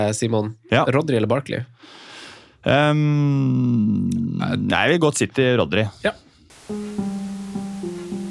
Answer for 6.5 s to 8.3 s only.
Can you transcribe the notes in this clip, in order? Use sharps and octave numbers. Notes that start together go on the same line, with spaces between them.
G#3
G3
G3
F3
G3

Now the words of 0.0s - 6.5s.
Simon. Ja. Rodri eller Barkley? Um, nei, jeg vil godt City Rodri.